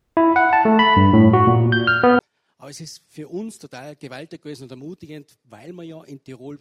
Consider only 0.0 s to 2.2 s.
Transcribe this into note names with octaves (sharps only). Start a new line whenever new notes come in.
E4
F#5
A5
A3
B5
G2
A2
F#4
A#2
G6
F6
B3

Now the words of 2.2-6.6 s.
Aber es ist für uns total gewaltig gewesen und ermutigend, weil wir ja in Tirol